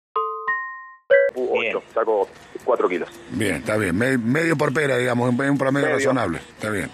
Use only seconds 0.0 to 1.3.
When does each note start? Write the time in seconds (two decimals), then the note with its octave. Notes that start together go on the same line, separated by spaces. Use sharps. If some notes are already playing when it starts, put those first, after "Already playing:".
0.16 A4 C6 D#6
0.47 C6 A#6
1.10 B4 C#5 G6 G#6 B6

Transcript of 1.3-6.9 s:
Pu, ocho. Saco cuatro kilos. Bien, está bien. Me- medio por pera, digamos, un, un promedio Medio. razonable. Está bien.